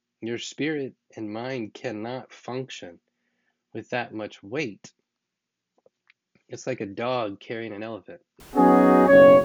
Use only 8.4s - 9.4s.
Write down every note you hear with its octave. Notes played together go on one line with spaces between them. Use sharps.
F#3 B3 C#4 D#4 F#4 G#4
F#1 B1 C#4 C#5